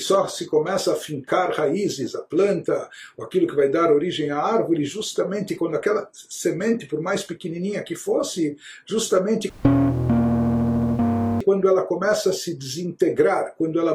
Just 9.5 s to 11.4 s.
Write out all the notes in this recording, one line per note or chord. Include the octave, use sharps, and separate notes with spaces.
E2 B2 C#4
A#3
G2 A#3